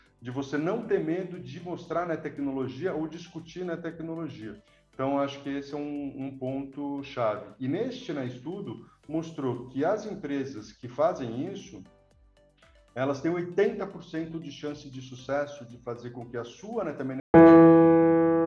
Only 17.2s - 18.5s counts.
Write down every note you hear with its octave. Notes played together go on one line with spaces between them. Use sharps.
E3